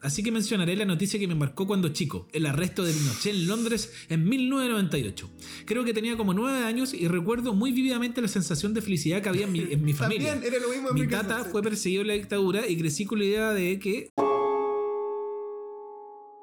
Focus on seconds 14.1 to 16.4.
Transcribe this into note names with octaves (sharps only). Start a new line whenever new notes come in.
G#4 A5 C#6 D6